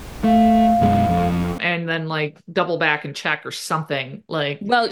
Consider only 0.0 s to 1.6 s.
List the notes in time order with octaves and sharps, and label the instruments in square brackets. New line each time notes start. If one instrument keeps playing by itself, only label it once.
[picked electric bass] A3 [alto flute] F5
[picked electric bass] F#2 B2 G#3
F2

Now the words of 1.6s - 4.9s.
and then like double back and check or something. Like, well,